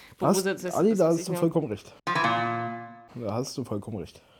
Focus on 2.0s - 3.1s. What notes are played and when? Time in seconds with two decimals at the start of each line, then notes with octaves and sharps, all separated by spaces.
2.07 F3
2.15 E3
2.24 A#2